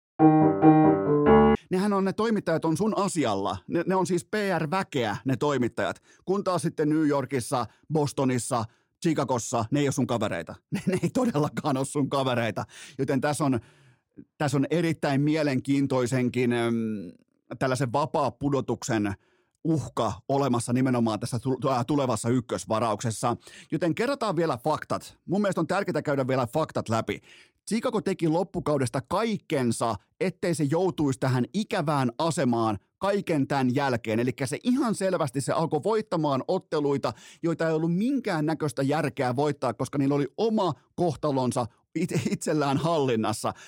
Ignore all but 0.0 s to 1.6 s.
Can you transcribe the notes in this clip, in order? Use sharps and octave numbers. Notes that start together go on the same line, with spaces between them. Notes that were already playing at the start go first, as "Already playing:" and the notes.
D#3
G2
D#3
G2
D3
D2